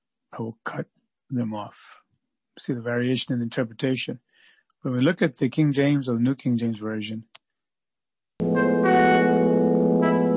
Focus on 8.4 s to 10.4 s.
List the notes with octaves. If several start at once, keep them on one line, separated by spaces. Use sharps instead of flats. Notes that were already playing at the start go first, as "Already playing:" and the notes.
Already playing: A2 F3 G#3 B3
C5
F#4
E4